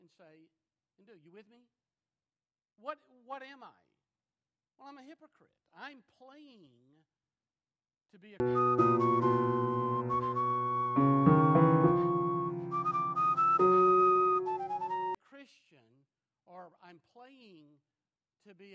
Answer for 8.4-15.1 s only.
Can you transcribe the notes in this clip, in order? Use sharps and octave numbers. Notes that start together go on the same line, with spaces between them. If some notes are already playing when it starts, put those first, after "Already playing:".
Already playing: B2
D#6
A#2 D#6
C#6
B2 C6
C#6
C6
C#6
C#3
D#3
E3
F3
D6
D#6
D6
D#6
E6
F#3 D#6
A5
G5
G#5
A5
A#5